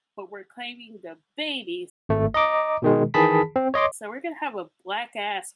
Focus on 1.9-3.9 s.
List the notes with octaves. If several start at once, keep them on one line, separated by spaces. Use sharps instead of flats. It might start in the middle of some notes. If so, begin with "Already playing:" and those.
G#1 A3
D#5 A#5 D6
B2 D#3 G#3
D#3 E3 G#4 A5 B5 B6
C4
C#5 D#5 C6 D6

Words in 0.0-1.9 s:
but we're claiming the baby.